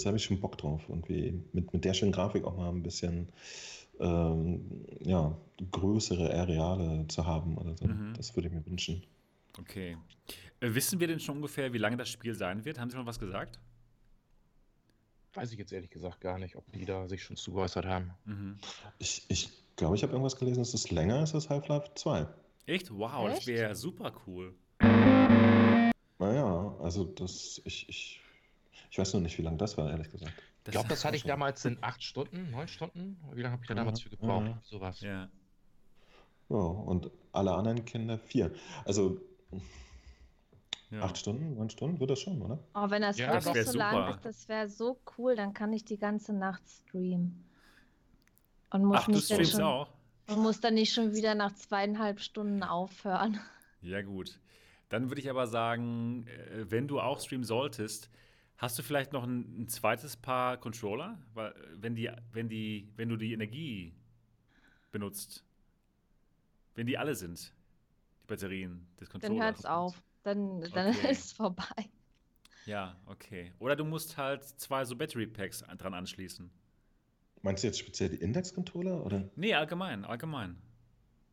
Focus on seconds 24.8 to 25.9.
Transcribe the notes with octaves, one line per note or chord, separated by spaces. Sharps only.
G#2 A#3
C4
G#2 A#3